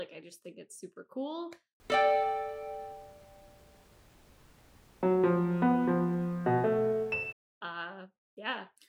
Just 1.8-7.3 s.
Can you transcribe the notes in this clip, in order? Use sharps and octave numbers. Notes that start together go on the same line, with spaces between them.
A4 D5 G5
F#3
F3
B3
F3
B2
A3
E7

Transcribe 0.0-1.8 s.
Like I just think it's super cool.